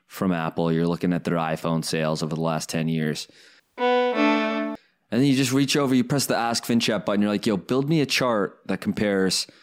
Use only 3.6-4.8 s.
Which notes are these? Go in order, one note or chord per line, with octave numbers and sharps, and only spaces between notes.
B3
A3 D4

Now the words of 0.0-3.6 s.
from Apple, you're looking at their iPhone sales over the last 10 years.